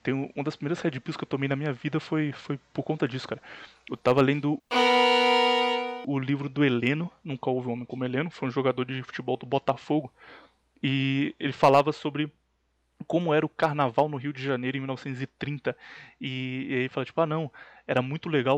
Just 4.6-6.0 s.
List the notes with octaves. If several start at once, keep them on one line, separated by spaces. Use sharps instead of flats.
B3 A#4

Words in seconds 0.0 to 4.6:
tem um- uma das primeiras red pills que eu tomei na minha vida foi, foi por conta disso, cara. Eu tava lendo